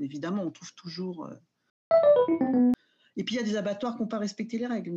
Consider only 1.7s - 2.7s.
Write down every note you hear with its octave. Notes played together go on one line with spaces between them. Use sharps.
E5
D5
B4
E4
C4
B3